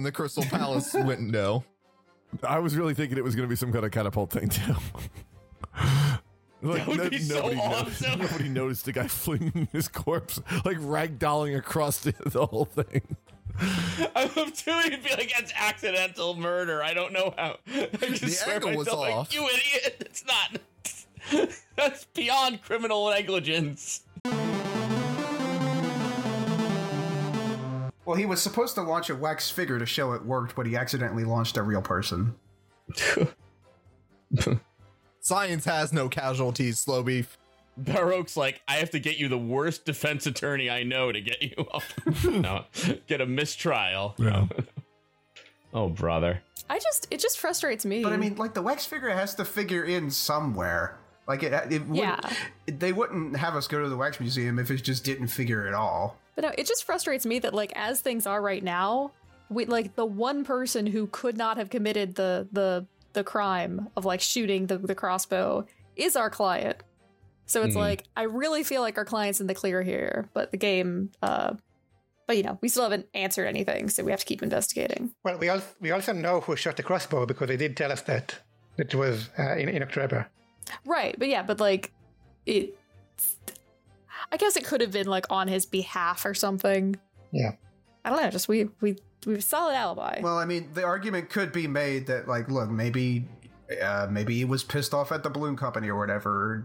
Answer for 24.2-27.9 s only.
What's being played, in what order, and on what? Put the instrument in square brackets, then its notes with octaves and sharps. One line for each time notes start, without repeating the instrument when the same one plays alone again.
[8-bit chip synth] B3
[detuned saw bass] D3 [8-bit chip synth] A3
[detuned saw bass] E3
[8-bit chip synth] G3
[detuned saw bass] D3
[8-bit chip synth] G3
[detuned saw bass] B2 [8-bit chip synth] A3
[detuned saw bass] C3 [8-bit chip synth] A3
[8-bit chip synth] B3
[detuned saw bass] D3
[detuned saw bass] F3 [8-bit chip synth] D4
[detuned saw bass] E3
[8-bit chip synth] C4
[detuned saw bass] F3
[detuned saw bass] D3 [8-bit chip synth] C4
[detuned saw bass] E3
[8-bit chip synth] B3
[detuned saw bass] D3
[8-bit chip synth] A3
[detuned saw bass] C3 [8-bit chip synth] B3
[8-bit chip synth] A3
[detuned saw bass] E3 [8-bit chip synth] A3
[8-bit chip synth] A3
G3
[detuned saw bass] D3
E3
D3
[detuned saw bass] C3 [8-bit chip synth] A3